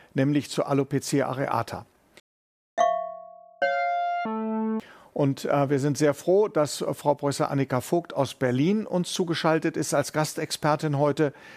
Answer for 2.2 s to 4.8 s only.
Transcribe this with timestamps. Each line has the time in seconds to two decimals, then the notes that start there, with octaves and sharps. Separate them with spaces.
2.78 E5 F5 C#6
3.62 C#5 F5
4.25 A3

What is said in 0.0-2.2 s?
nämlich zur Alopecia areata.